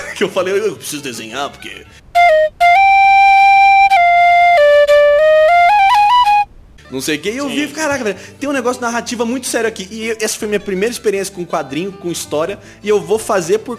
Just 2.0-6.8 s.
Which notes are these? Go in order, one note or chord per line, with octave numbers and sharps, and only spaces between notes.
F5
D#5
F5
G5
G5
F5
D5
D5
D#5
F5
G#5
G5
B5
G#5
B5
G#5